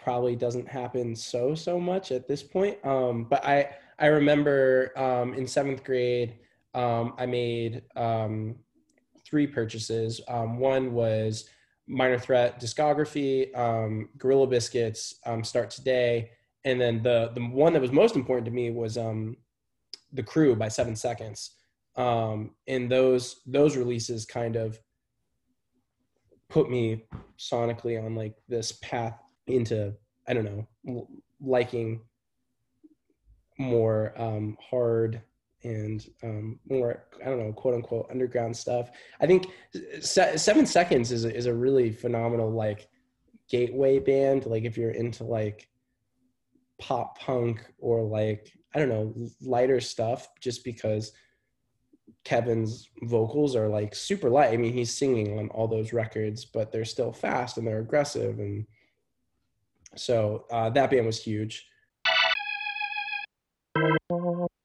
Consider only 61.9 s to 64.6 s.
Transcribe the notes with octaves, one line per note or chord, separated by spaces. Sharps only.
E5 F#5 A5 B5 D6 F#6
G#5
D#3 E4 C5
F3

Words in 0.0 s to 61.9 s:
probably doesn't happen so so much at this point. Um, but i i remember um, in seventh grade um, i made um, three purchases. Um, one was minor threat discography um, gorilla biscuits um, start today and then the the one that was most important to me was um, the crew by seven seconds. Um, and those those releases kind of put me sonically on like this path into i don't know liking more um, hard and um, more i don't know quote unquote underground stuff i think se- seven seconds is a, is a really phenomenal like gateway band like if you're into like pop punk or like I don't know lighter stuff just because Kevin's vocals are like super light. I mean, he's singing on all those records, but they're still fast and they're aggressive and so uh, that band was huge.